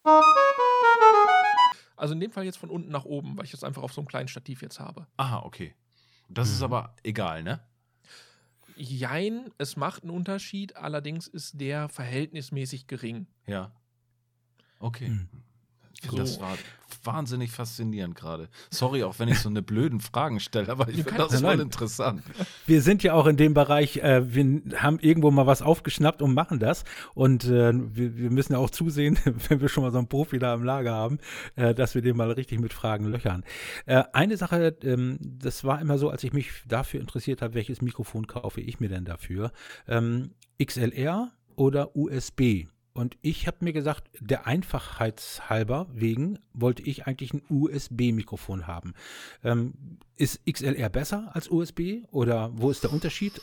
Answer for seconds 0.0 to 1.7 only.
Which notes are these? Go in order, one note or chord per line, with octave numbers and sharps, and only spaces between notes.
D#4
D#6
C#5
B4
A#4
A4
G#4
F#5
G#5
B5